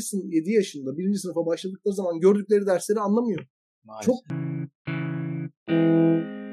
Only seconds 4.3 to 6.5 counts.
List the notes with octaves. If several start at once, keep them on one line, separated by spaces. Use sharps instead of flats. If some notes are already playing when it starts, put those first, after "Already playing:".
Already playing: C#3 E3
C#3 E3
E3 G#3 C4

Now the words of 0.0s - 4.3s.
sınıf 7 yaşında 1. sınıfa başladıkları zaman gördükleri dersleri anlamıyor. Maalesef. Çok